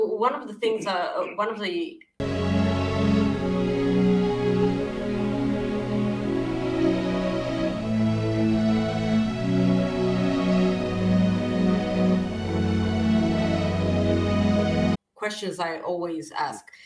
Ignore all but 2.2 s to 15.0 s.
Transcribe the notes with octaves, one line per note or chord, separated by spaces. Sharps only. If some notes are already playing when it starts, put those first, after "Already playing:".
Already playing: F#2 C#3 G#3 C#4 C#5 E5
A4
B2 F#3 C#4 G#4
B2 G#3 C#4
B2 F#3 C#4 E4
D#5
D#5
A2 E3 A3 E5
F#5
E5
B2 F#3 C#4
D#5
C#5
G#2 F#3 B3 D#5
F#2 E3 A3 F#5
E5
D#5
F#2 E3 G#3 B3 D#5
F#5
F#5